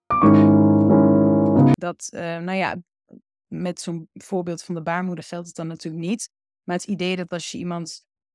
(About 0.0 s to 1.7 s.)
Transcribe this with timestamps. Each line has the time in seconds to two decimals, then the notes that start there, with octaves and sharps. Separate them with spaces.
0.10 D6
0.22 G#2 D#3 G#3 C#4 E4 C#6
0.88 G#2 D#3 G#3 C#4 E4
1.55 C#3 F#3 B3 D#4